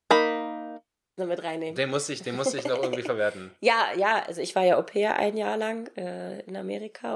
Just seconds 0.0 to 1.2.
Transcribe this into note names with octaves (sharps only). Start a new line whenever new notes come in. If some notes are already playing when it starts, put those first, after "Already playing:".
A#3 D#4 B5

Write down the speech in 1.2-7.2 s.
noch mit reinnehmen. Den muss ich, den muss ich noch irgendwie verwerten. Ja, ja, also ich war ja Au pair ein Jahr lang äh, in Amerika